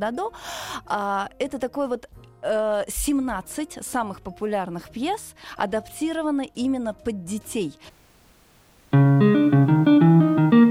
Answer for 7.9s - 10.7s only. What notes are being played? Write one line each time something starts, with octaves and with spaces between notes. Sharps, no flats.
C#3
G#3
D4
C#3
D#3
D4
E3
D#4
D#3
A#3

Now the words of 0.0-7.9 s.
Дадо. Э, это такой вот 17 э, самых популярных пьес адаптированы именно под детей.